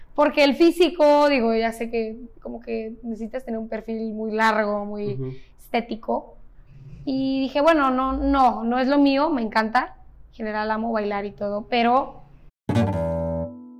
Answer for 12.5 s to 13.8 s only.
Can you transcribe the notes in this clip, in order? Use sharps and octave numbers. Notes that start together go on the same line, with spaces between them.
C#3
A#2
F#2
G2
E2